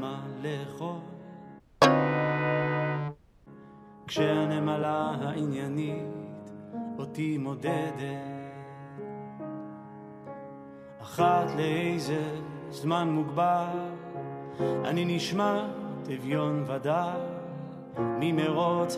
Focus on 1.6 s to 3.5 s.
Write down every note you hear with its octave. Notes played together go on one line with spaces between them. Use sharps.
B2 D3 C4 D#4 F4 B4 C#5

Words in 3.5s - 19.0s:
כשהנמלה העניינית אותי מודדת. אחת לאיזה זמן מוגבל, אני נשמע אביון ודל, ממרוץ